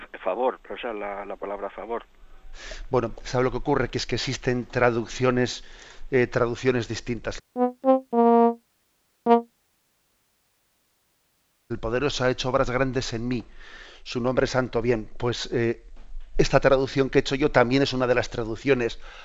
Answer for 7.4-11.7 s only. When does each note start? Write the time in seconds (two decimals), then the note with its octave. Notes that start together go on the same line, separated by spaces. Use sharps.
7.57 B3
7.85 C4
8.13 A#3
9.26 A#3